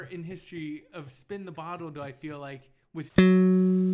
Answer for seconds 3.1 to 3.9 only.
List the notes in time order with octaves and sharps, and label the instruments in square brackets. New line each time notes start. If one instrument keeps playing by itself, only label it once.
[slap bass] F#3